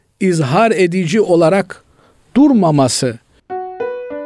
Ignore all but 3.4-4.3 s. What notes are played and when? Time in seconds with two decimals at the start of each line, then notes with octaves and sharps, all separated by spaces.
3.50 F#4
3.80 B4
4.10 D4